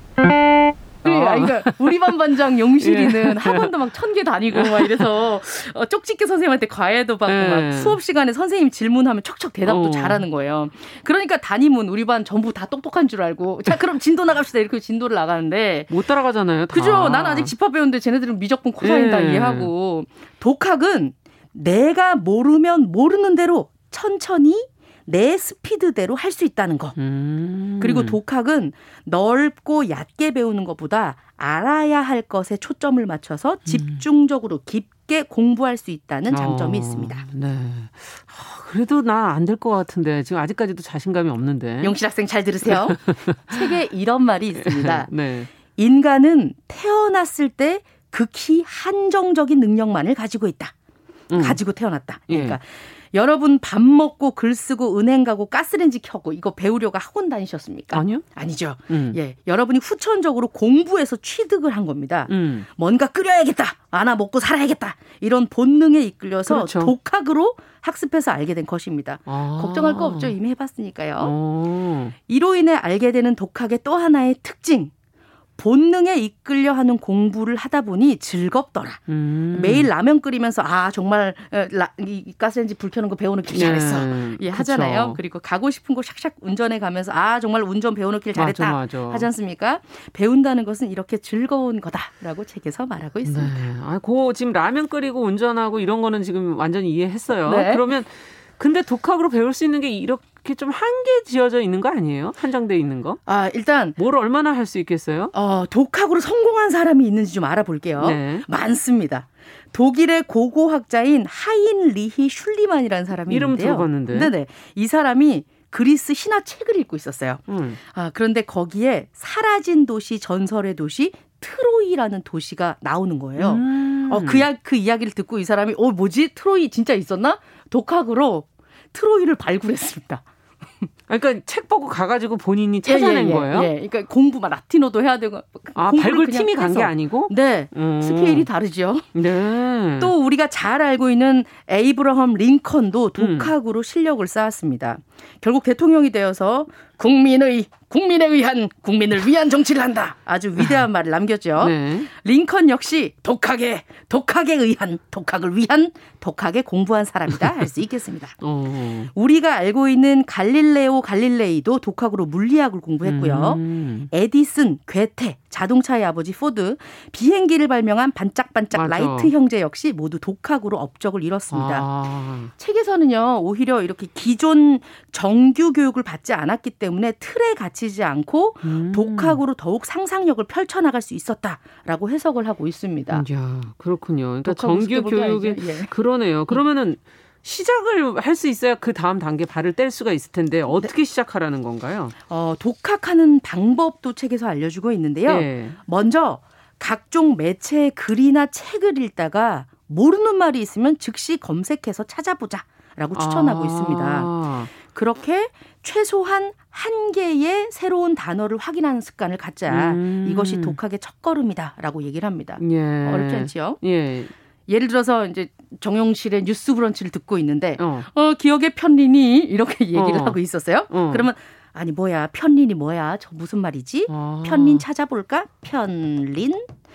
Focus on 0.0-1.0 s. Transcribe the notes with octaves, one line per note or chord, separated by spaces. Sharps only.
C4
F3
D4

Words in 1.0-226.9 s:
그래, 그러니까 우리 반 반장 용실이는 예. 학원도 막 천 개 다니고 막 이래서 어, 쪽집게 선생님한테 과외도 받고 예. 막 수업 시간에 선생님 질문하면 척척 대답도 어. 잘하는 거예요. 그러니까 담임은 우리 반 전부 다 똑똑한 줄 알고 자 그럼 진도 나갑시다 이렇게 진도를 나가는데 못 따라가잖아요. 다. 그죠? 나는 아직 집합 배우는데 쟤네들은 미적 무조건 코사인 다 예. 이해하고 독학은 내가 모르면 모르는 대로 천천히 내 스피드대로 할 수 있다는 거. 음. 그리고 독학은 넓고 얕게 배우는 것보다 알아야 할 것에 초점을 맞춰서 음. 집중적으로 깊게 공부할 수 있다는 장점이 어, 있습니다. 네. 아, 그래도 나 안 될 것 같은데 지금 아직까지도 자신감이 없는데. 영실 학생 잘 들으세요. 책에 이런 말이 있습니다. 네. 인간은 태어났을 때 극히 한정적인 능력만을 가지고 있다. 음. 가지고 태어났다. 예. 그러니까 예. 여러분 밥 먹고 글 쓰고 은행 가고 가스렌지 켜고 이거 배우려고 학원 다니셨습니까? 아니요. 아니죠. 음. 예. 여러분이 후천적으로 공부해서 취득을 한 겁니다. 음. 뭔가 끓여야겠다. 하나 먹고 살아야겠다. 이런 본능에 이끌려서 그렇죠. 독학으로 학습해서 알게 된 것입니다. 아. 걱정할 거 없죠. 이미 해봤으니까요. 어. 이로 인해 알게 되는 독학의 또 하나의 특징. 본능에 이끌려 하는 공부를 하다 보니 즐겁더라. 음. 매일 라면 끓이면서 아 정말 라, 이 가스레인지 불 켜는 거 배워놓기 잘했어. 네. 예 하잖아요. 그쵸. 그리고 가고 싶은 곳 샥샥 운전해 가면서 아 정말 운전 배워놓길 잘했다 맞아, 맞아. 하지 않습니까? 배운다는 것은 이렇게 즐거운 거다라고 책에서 말하고 있습니다. 네. 아, 고 지금 라면 끓이고 운전하고 이런 거는 지금 완전히 이해했어요. 네. 그러면 근데 독학으로 배울 수 있는 게 이렇게 좀 한계 지어져 있는 거 아니에요? 한정돼 있는 거? 아, 일단 뭘 얼마나 할 수 있겠어요? 어, 독학으로 성공한 사람이 있는지 좀 알아볼게요. 네. 많습니다. 독일의 고고 학자인 하인 리히 슐리만이라는 사람이 이름 있는데요. 들어봤는데. 네네. 이 사람이 그리스 신화 책을 읽고 있었어요. 음. 아, 그런데 거기에 사라진 도시 전설의 도시 트로이라는 도시가 나오는 거예요. 음. 어, 그, 그 이야기를 듣고 이 사람이 어 뭐지 트로이 진짜 있었나? 독학으로 트로이를 발굴했습니다. 그러니까 책 보고 가가지고 본인이 찾아낸 예, 예, 예. 거예요? 예. 그러니까 공부 막 라틴어도 해야 되고. 아, 발굴 팀이 간 게 아니고? 네. 음. 스케일이 다르죠. 네. 또 우리가 잘 알고 있는 에이브러함 링컨도 독학으로 음. 실력을 쌓았습니다. 결국 대통령이 되어서 국민의 국민에 의한 국민을 위한 정치를 한다. 아주 위대한 말을 남겼죠. 네. 링컨 역시 독학의 독학에 의한 독학을 위한 독하게 공부한 사람이다 할 수 있겠습니다. 어. 우리가 알고 있는 갈릴레오 갈릴레이도 독학으로 물리학을 공부했고요. 음. 에디슨, 괴테, 자동차의 아버지 포드, 비행기를 발명한 반짝반짝 맞아. 라이트 형제 역시 모두 독학으로 업적을 이뤘습니다. 아. 책에서는요, 오히려 이렇게 기존 정규 교육을 받지 않았기 때문에 틀에 갇히지 않고 음. 독학으로 더욱 상상력을 펼쳐나갈 수 있었다라고 해석을 하고 있습니다. 야, 그렇군요. 그러니까 정규 교육이 예. 그러네요. 그러면은 시작을 할 수 있어야 그 다음 단계 발을 뗄 수가 있을 텐데 어떻게 네. 시작하라는 건가요? 어, 독학하는 방법도 책에서 알려주고 있는데요. 네. 먼저 각종 매체의 글이나 책을 읽다가 모르는 말이 있으면 즉시 검색해서 찾아보자 라고 추천하고 아. 있습니다. 그렇게 최소한 한 개의 새로운 단어를 확인하는 습관을 갖자. 음. 이것이 독학의 첫걸음이다라고 얘기를 합니다. 예. 어렵지 않지요? 예. 예를 들어서 이제 정용실의 뉴스 브런치를 듣고 있는데 어, 어 기억의 편린이 이렇게 얘기를 어. 하고 있었어요. 어. 그러면 아니 뭐야 편린이 뭐야 저 무슨 말이지? 아. 편린 찾아볼까? 편린